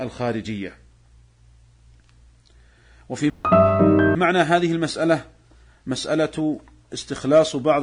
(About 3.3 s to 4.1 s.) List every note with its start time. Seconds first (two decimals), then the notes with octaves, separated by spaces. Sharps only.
3.45 D#6
3.51 G2 E5 E6
3.79 D#3 G3 D#4
3.99 G6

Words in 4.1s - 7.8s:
معنى هذه المسألة مسألة استخلاص بعض